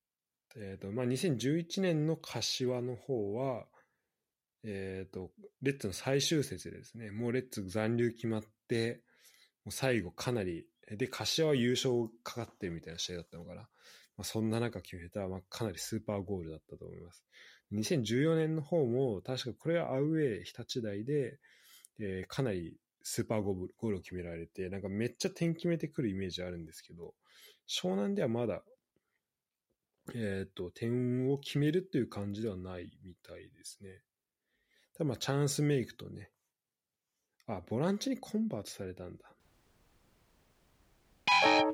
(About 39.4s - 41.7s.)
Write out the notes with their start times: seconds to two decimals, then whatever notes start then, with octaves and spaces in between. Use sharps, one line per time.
41.28 G5 G#5 B5
41.42 D#4 A4 C#5 D#5